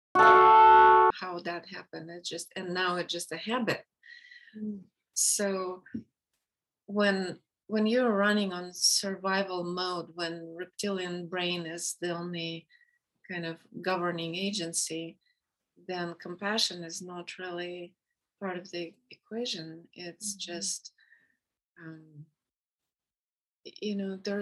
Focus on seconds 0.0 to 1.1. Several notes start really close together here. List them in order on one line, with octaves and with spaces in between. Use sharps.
F#4 A4 F5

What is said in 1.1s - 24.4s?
how that happened. It's just, and now it's just a habit. Mm. So when when you're running on survival mode, when reptilian brain is the only kind of governing agency, then compassion is not really part of the equation. It's mm-hmm. just, um, you know, there